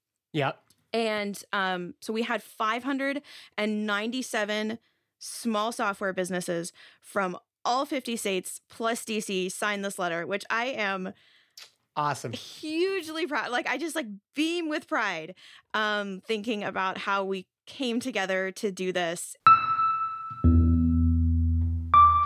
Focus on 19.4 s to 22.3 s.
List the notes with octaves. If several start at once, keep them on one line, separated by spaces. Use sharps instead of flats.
E6
E2
D6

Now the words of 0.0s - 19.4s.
Yep. And um, so we had 597 small software businesses from all 50 states plus DC sign this letter, which I am awesome. Hugely proud. Like i just like beam with pride um thinking about how we came together to do this.